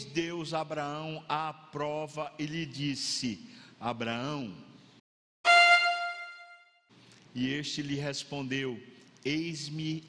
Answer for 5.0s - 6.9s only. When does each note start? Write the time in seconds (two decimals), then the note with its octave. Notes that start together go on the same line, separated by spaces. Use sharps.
5.46 F5